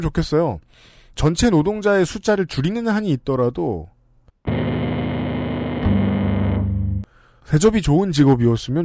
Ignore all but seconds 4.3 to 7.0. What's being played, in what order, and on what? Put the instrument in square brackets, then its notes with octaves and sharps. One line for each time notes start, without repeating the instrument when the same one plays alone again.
[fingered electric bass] D#2 G#2 B2
[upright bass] D2 G2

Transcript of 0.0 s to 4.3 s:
좋겠어요. 전체 노동자의 숫자를 줄이는 한이 있더라도